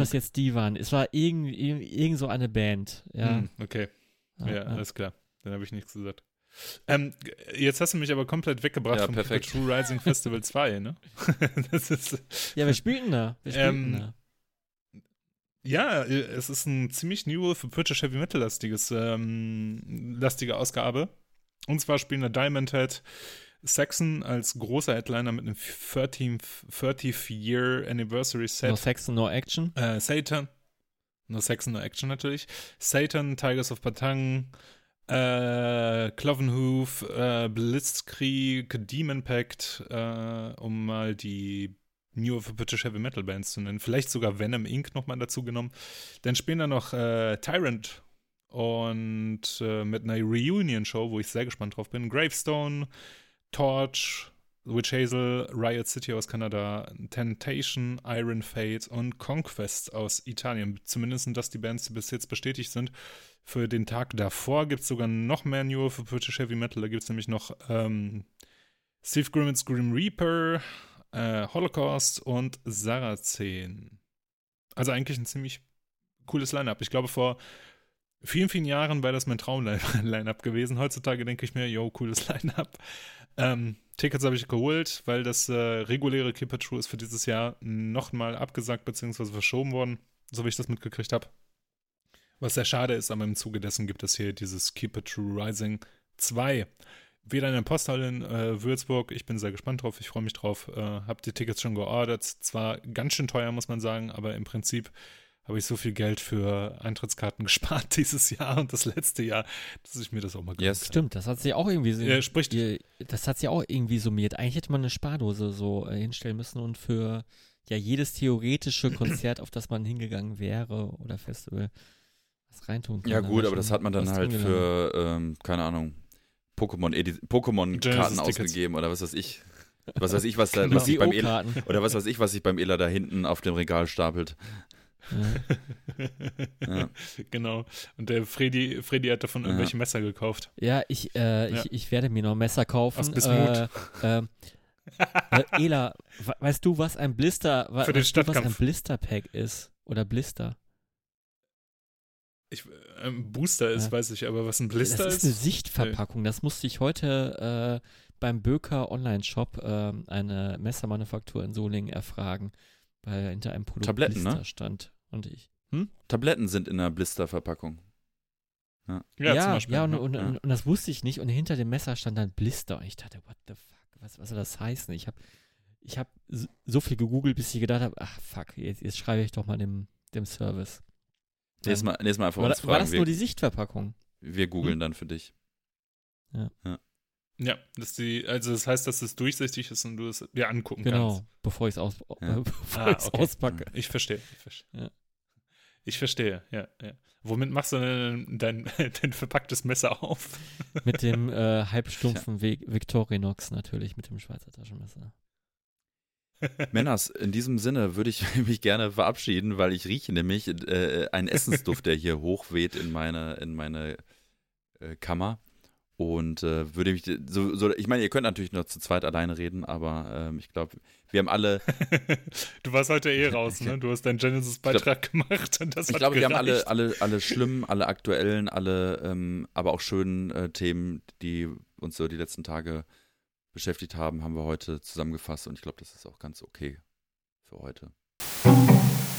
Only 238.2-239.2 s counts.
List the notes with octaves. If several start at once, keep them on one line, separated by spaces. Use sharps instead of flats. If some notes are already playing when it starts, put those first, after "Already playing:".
B2 E3 F#3 C4 C#4
C3 D#3 F#3 G3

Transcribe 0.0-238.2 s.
das jetzt die waren. Es war irgend, irgend, irgend so eine Band. Ja. Hm, okay, ja, alles klar. Dann habe ich nichts gesagt. Ähm, jetzt hast du mich aber komplett weggebracht Ja, vom perfekt. True Rising Festival 2, ne? das ist, ja, wir spielten da. Wir spielten Ähm, da. ja, es ist ein ziemlich new für British Heavy Metal lastiges, ähm, lastige Ausgabe. Und zwar spielen da Diamond Head Saxon als großer Headliner mit einem 13th, 30th Year Anniversary Set. No Saxon, no Action. Äh, Satan. No Saxon, no Action natürlich. Satan, Tigers of Patang, äh, Clovenhoof, äh, Blitzkrieg, Demon Pact, äh, um mal die New of British Heavy Metal Bands zu nennen. Vielleicht sogar Venom Inc. nochmal dazu genommen. Dann spielen da noch äh, Tyrant und äh, mit einer Reunion-Show, wo ich sehr gespannt drauf bin. Gravestone, Torch, Witch Hazel, Riot City aus Kanada, Temptation, Iron Fate und Conquest aus Italien. Zumindest sind das die Bands, die bis jetzt bestätigt sind. Für den Tag davor gibt es sogar noch mehr New für British Heavy Metal. Da gibt es nämlich noch ähm, Steve Grimmett's Grim Reaper, äh, Holocaust und Sarazin. Also eigentlich ein ziemlich cooles Line-Up. Ich glaube, vor vielen, vielen Jahren wäre das mein Traum-Line-Up gewesen. Heutzutage denke ich mir, yo, cooles Line-Up. Ähm, Tickets habe ich geholt, weil das äh, reguläre Keep It True ist für dieses Jahr nochmal abgesagt bzw. verschoben worden, so wie ich das mitgekriegt habe. Was sehr schade ist, aber im Zuge dessen gibt es hier dieses Keep It True Rising 2. Wieder in der Posthalle in äh, Würzburg. Ich bin sehr gespannt drauf. Ich freue mich drauf. Äh, hab die Tickets schon geordert. Zwar ganz schön teuer, muss man sagen, aber im Prinzip habe ich so viel Geld für Eintrittskarten gespart dieses Jahr und das letzte Jahr, dass ich mir das auch mal Yes. habe. Stimmt, das hat sich auch irgendwie so. Ja, spricht. das hat sich auch irgendwie summiert. Eigentlich hätte man eine Spardose so äh, hinstellen müssen und für ja jedes theoretische Konzert, auf das man hingegangen wäre oder Festival, was reintun können. Ja gut, aber schon das hat man dann was halt für, ähm, keine Ahnung, Pokémon Pokémon Karten ausgegeben oder was weiß ich. Was weiß ich, was da, was sich beim Ela, oder was weiß ich, was sich beim Ela da hinten auf dem Regal stapelt. Ja. Genau. Und der Freddy, Freddy hat davon Ja. irgendwelche Messer gekauft. Ja, ich, äh, Ja. ich, ich werde mir noch Messer kaufen. Aus Bismut. Äh, ähm, äh, Ela, we- weißt du, was ein Blister, wa- Für den weißt du, was ein. Blisterpack ist? Oder Blister? Ich, ähm, Booster ist, Ja. weiß ich, aber was ein Blister das ist. ist eine Sichtverpackung. Das musste ich heute äh, beim Böker Online-Shop äh, eine Messermanufaktur in Solingen erfragen, weil hinter einem Produkt Tabletten, ne? Blister stand. Und ich. Hm? Tabletten sind in einer Blisterverpackung. ja, ja, zum Beispiel. ja, und, ne? und, Ja. und, und das wusste ich nicht. Und hinter dem Messer stand dann Blister. Und ich dachte, what the fuck, was, was soll das heißen? Ich habe ich hab so- viel gegoogelt, bis ich gedacht habe, ach fuck, jetzt, jetzt schreibe ich doch mal dem, dem Service. Nächstes Mal, nächstes Mal einfach War, uns das- war fragen. das nur Wir, die Sichtverpackung? wir googeln dann für dich. Ja, dass die, also das heißt, dass es durchsichtig ist und du es dir angucken Genau, kannst. bevor ich es aus, Ja. Ah, okay. auspacke. Ich verstehe. Ich verstehe. Ja. Ich verstehe, ja, ja. Womit machst du denn dein, dein verpacktes Messer auf? Mit dem äh, halbstumpfen Ve- Victorinox natürlich, mit dem Schweizer Taschenmesser. Männers, in diesem Sinne würde ich mich gerne verabschieden, weil ich rieche nämlich äh, einen Essensduft, der hier hochweht in meine, in meine äh, Kammer. Und äh, würde mich so, so, ich meine, ihr könnt natürlich nur zu zweit alleine reden, aber ähm, ich glaube, wir haben alle, Du warst heute eh raus, ne? Du hast deinen Genesis-Beitrag gemacht und das ich glaube, wir haben alle, alle, alle schlimmen, alle aktuellen, alle, ähm, aber auch schönen äh, Themen, die uns so die letzten Tage beschäftigt haben, haben wir heute zusammengefasst und ich glaube, das ist auch ganz okay für heute.